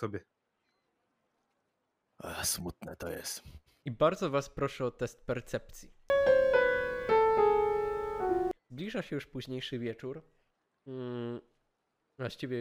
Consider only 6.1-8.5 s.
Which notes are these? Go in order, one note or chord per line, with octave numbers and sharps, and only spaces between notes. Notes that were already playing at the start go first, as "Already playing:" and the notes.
Already playing: C#5
C5
B4
A4
G#4
F#4
F4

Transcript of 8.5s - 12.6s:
Zbliża się już późniejszy wieczór. Mm, właściwie